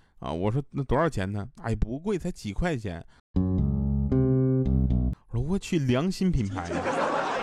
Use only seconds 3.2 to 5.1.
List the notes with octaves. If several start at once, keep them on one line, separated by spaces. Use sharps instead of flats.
F#2
C#2
C3
C2
B1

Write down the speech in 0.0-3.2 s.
啊，我说那多少钱呢？哎，不贵，才几块钱。